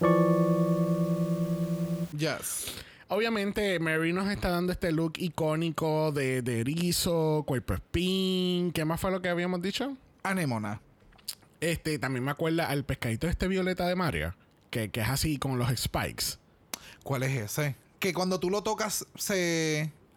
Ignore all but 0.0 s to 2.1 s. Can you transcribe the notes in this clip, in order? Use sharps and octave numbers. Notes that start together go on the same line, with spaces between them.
E3 F3 D5 C#6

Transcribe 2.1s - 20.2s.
Yes. Obviamente, Mary nos está dando este look icónico de, de erizo, cuerpo spin. ¿Qué más fue lo que habíamos dicho? Anémona. Este, también me acuerda al pescadito este violeta de Mario, que, que es así con los spikes. ¿Cuál es ese? Que cuando tú lo tocas se...